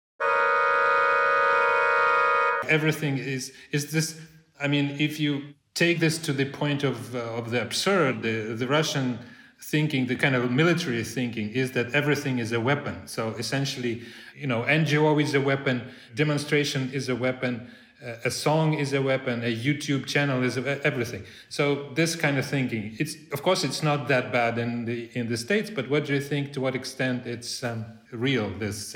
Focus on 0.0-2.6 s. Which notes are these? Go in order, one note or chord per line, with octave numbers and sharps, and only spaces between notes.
A#4 B4 C#5 D#5